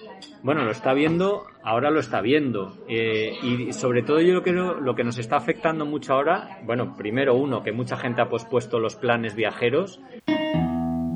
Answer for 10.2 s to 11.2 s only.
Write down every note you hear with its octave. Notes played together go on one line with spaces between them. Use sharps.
D#4
E2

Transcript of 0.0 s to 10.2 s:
Bueno, lo está viendo, ahora lo está viendo. Eh, y sobre todo yo creo lo que nos está afectando mucho ahora, bueno, primero uno, que mucha gente ha pospuesto los planes viajeros,